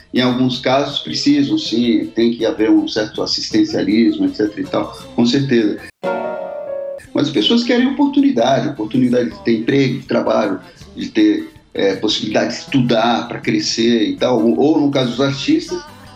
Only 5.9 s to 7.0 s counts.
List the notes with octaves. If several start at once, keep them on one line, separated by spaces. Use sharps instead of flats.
F#3 A#3 D4 F#4 A#4 D5
E5
D#5
D5
C#5